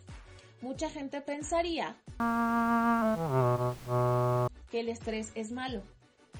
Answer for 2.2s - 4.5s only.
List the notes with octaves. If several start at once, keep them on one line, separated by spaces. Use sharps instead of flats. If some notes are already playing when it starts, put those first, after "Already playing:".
Already playing: A#3
A3
E3
C3
B2
B2
B2